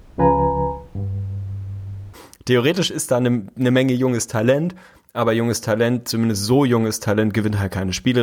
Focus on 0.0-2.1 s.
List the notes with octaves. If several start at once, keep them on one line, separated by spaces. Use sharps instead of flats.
C#2 C#3 F3 B4 G#5 A#5
G2